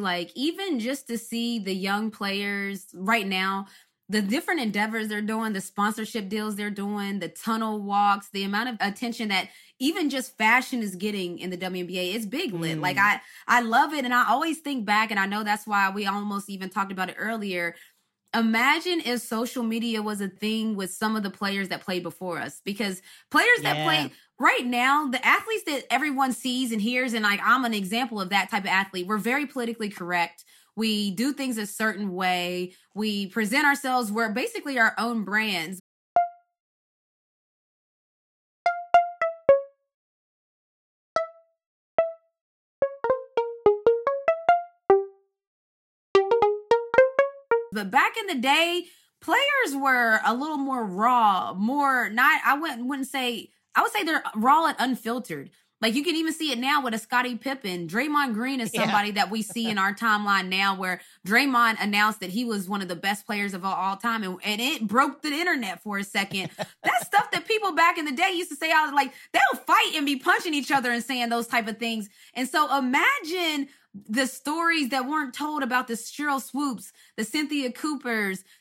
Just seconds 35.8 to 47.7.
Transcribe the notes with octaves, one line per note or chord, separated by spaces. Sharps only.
F5
F5
F5
E5
C#5
E5
E5
C#5
A#4
C5
A#4
G#4
A#4
C#5
E5
F5
G4
G4
A#4
G#4
A#4
A#4
C5
C#5
A#4